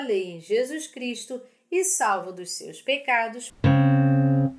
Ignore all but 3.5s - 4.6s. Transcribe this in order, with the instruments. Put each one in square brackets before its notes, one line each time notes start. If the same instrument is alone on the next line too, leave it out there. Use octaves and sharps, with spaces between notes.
[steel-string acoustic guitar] C#3 C4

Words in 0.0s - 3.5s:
lei em Jesus Cristo e salvo dos seus pecados